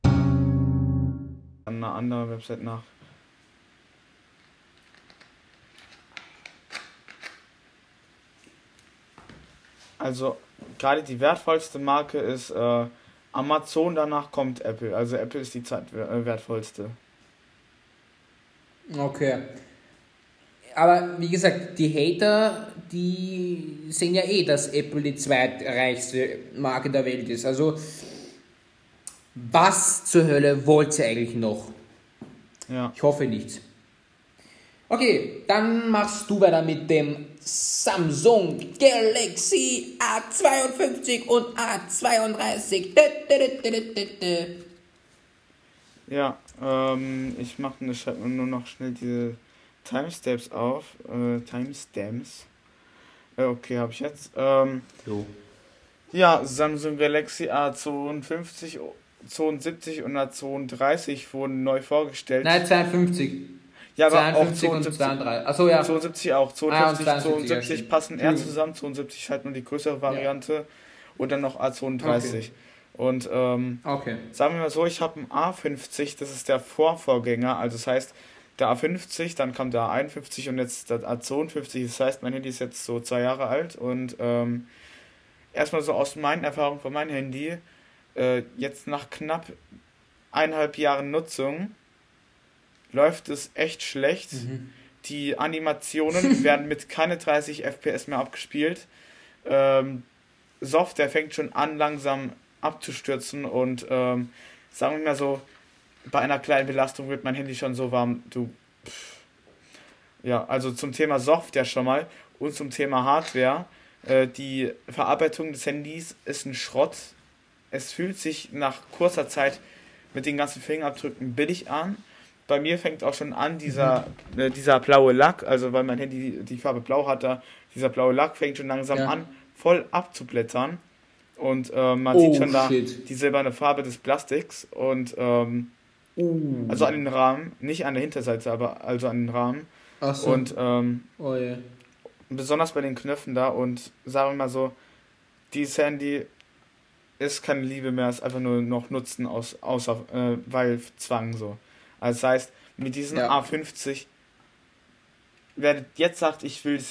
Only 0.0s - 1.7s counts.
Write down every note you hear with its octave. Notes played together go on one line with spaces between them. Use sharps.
E2 C3 F#3 C#4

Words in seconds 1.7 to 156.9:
einer anderen Website nach. Also, gerade die wertvollste Marke ist äh, Amazon, danach kommt Apple. Also, Apple ist die zweitwertvollste. Okay. Aber wie gesagt, die Hater, die sehen ja eh, dass Apple die zweitreichste Marke der Welt ist. Also, was zur Hölle wollt ihr eigentlich noch? Ja. Ich hoffe nichts. Okay, dann machst du weiter mit dem Samsung Galaxy A52 und A32. Ja, ähm, ich mache nur noch schnell diese Timestamps auf. Äh, Timestamps. Äh, okay, habe ich jetzt. Ähm, jo. Ja, Samsung Galaxy A52, 72 und A32 wurden neu vorgestellt. Nein, 52. Ja, aber 52 auch 72, 32. Achso, ja. 72 auch. 52, ah, 72 ja, passen eher zusammen. 72 ist halt nur die größere Variante. Ja. Und dann noch A32. Okay. Und ähm, okay. sagen wir mal so, ich habe einen A50, das ist der Vorvorgänger. Also das heißt, der A50, dann kam der A51 und jetzt der A52. Das heißt, mein Handy ist jetzt so zwei Jahre alt und ähm, erstmal so aus meinen Erfahrungen von meinem Handy, äh, jetzt nach knapp eineinhalb Jahren Nutzung läuft es echt schlecht. Mhm. Die Animationen werden mit keine 30 FPS mehr abgespielt. Ähm, Software fängt schon an, langsam abzustürzen und ähm, sagen wir mal so, bei einer kleinen Belastung wird mein Handy schon so warm, du. Pff. Ja, also zum Thema Software schon mal und zum Thema Hardware. Äh, die Verarbeitung des Handys ist ein Schrott. Es fühlt sich nach kurzer Zeit mit den ganzen Fingerabdrücken billig an. Bei mir fängt auch schon an, dieser, mhm. äh, dieser blaue Lack, also weil mein Handy die Farbe blau hat, da, dieser blaue Lack fängt schon langsam ja. an, voll abzublättern. Und äh, man oh, sieht schon da shit. die silberne Farbe des Plastiks. Und ähm, Uh. Also an den Rahmen, nicht an der Hinterseite, aber also an den Rahmen. Ach so. Und ähm, oh, yeah. besonders bei den Knöpfen da und sagen wir mal so, dieses Handy ist keine Liebe mehr, ist einfach nur noch Nutzen aus, außer, äh, weil Zwang so. Also das heißt, mit diesem ja. A50, wer jetzt sagt, ich will es